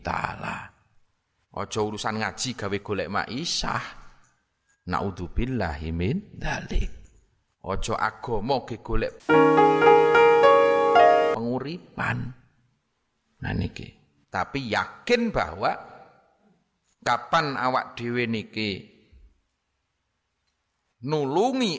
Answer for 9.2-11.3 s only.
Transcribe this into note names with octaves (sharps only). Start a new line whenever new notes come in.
D#3 C#4 A#4
G#4
A#4
G#4
A#4
C#5
F5
D#5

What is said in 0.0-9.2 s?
ta'ala. Ojo urusan ngaji gawe golek maisah. Naudzubillahi min dalik. Ojo agama ge golek